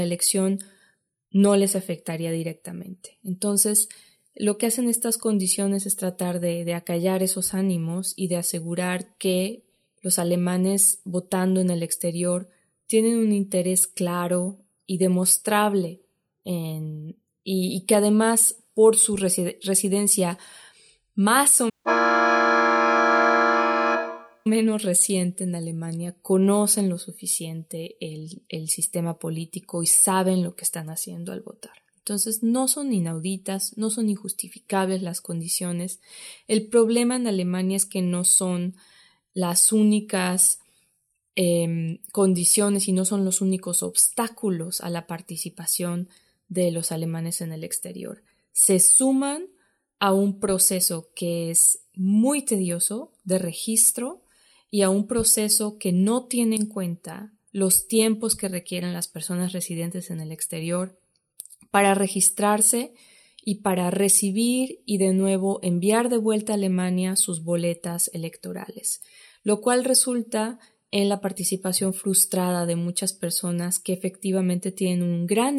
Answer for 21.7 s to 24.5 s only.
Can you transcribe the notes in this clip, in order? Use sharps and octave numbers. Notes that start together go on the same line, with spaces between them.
A#3 E4 F4 D5 G#5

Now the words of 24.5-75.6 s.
menos reciente en Alemania conocen lo suficiente el, el sistema político y saben lo que están haciendo al votar. Entonces no son inauditas, no son injustificables las condiciones. El problema en Alemania es que no son las únicas eh, condiciones y no son los únicos obstáculos a la participación de los alemanes en el exterior. Se suman a un proceso que es muy tedioso de registro y a un proceso que no tiene en cuenta los tiempos que requieren las personas residentes en el exterior para registrarse y para recibir y de nuevo enviar de vuelta a Alemania sus boletas electorales, lo cual resulta en la participación frustrada de muchas personas que efectivamente tienen un gran